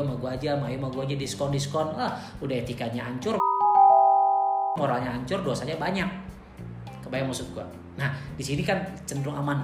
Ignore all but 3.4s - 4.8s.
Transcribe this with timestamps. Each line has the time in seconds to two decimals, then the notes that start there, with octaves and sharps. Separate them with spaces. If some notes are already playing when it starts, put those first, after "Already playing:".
Already playing: G4 A#5 B5 D#6
3.61 G#5
3.75 G5
3.90 E5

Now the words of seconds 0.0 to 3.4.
mau gua aja ayo mau gua aja diskon diskon. Ah udah etikanya hancur